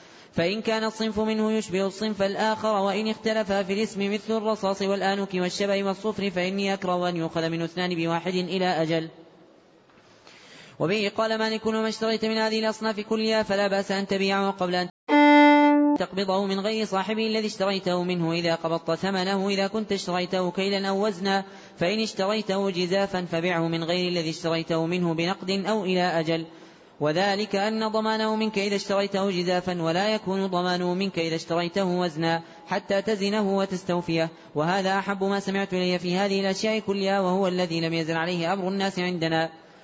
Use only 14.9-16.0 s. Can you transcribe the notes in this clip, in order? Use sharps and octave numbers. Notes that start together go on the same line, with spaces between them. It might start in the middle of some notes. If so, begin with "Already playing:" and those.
D4